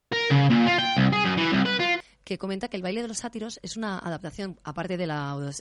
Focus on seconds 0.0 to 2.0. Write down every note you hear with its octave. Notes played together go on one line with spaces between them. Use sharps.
A#4
C#3
A#2
F4
G5
C2
G#4
F#2
E3
C2
B4
F4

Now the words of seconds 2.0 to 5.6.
que comenta que el baile de los sátiros es una adaptación, aparte de la audio-